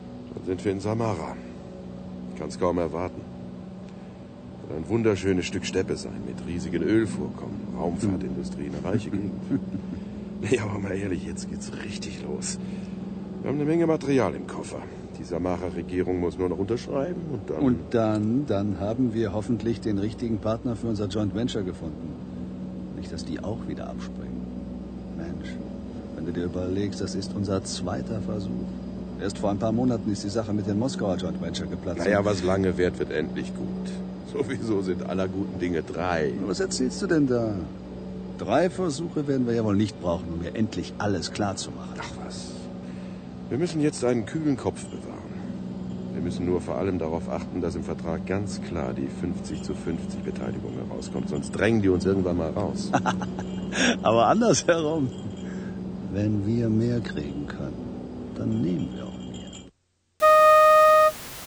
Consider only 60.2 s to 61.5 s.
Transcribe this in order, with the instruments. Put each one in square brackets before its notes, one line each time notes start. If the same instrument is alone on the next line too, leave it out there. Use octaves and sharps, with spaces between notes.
[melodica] D#5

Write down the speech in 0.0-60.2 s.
Dann sind wir in Samara. Ich kann es kaum erwarten. Wird ein wunderschönes Stück Steppe sein, mit riesigen Ölvorkommen, Raumfahrtindustrie, eine reiche Gegend. Nee, aber mal ehrlich, jetzt geht's richtig los. Wir haben eine Menge Material im Koffer. Die Samara-Regierung muss nur noch unterschreiben und dann... Und dann, dann haben wir hoffentlich den richtigen Partner für unser Joint Venture gefunden. Nicht, dass die auch wieder abspringen. Mensch, wenn du dir überlegst, das ist unser zweiter Versuch. Erst vor ein paar Monaten ist die Sache mit dem Moskauer Joint Venture geplatzt. Naja, was lange währt, wird endlich gut. Sowieso sind aller guten Dinge drei. Was erzählst du denn da? Drei Versuche werden wir ja wohl nicht brauchen, um mir endlich alles klar zu machen. Ach was. Wir müssen jetzt einen kühlen Kopf bewahren. Wir müssen nur vor allem darauf achten, dass im Vertrag ganz klar die 50 zu 50 Beteiligung herauskommt. Sonst drängen die uns irgendwann mal raus. Aber andersherum. Wenn wir mehr kriegen können, dann nehmen wir auch.